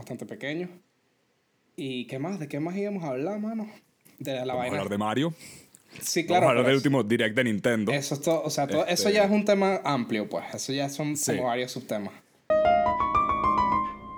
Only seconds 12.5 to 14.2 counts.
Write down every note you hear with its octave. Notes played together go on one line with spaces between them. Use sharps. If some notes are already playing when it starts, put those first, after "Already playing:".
Already playing: D#5
F5
B5
C#6
D6
C#6
C6
B5
C6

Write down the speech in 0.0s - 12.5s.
bastante pequeño. ¿Y qué más? ¿De qué más íbamos a hablar, mano? De la Vamos a vaina. hablar de Mario. Sí, claro. Vamos a hablar del es- último direct de Nintendo. Eso es todo, o sea, todo- eso Este- ya es un tema amplio, pues. Eso ya son Sí. como varios subtemas.